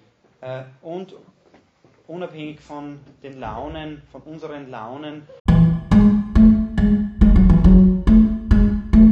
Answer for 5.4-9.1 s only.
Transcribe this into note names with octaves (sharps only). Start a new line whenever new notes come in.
E3
G#3
A3
G#3
G#3
F#3
E3
F#3
A3
G#3
A3